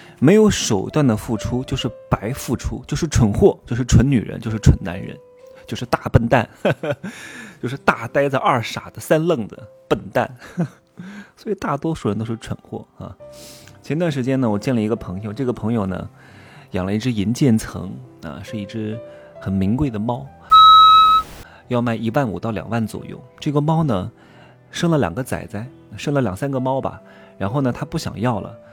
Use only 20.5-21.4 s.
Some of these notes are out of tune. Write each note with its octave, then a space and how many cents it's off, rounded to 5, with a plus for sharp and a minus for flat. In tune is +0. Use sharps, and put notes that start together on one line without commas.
E6 -40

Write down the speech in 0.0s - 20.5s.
没有手段的付出就是白付出，就是蠢货，就是蠢女人，就是蠢男人，就是大笨蛋，就是大呆子、二傻子、三愣子、笨蛋。所以大多数人都是蠢货啊。前段时间呢，我见了一个朋友，这个朋友呢，养了一只银渐层啊，是一只很名贵的猫，